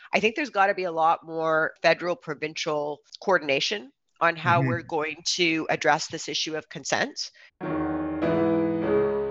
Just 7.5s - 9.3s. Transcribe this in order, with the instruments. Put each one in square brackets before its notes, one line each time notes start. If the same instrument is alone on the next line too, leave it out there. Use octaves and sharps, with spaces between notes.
[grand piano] E2 D#3 F#3
G#2 E3 B3 E4
C#2 C#3 G#3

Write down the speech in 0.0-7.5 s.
i think there's got to be a lot more federal provincial coordination on how mm-hmm. we're going to address this issue of consent